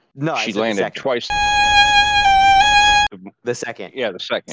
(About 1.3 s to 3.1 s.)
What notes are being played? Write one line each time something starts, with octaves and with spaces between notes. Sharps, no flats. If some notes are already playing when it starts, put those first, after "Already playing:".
Already playing: G#5
G5
G#5